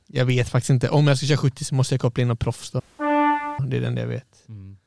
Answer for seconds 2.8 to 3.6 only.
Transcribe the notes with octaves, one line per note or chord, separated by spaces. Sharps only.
D4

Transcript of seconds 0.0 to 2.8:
Jag vet faktiskt inte. Om jag ska köra 70 så måste jag koppla in någon proffs då.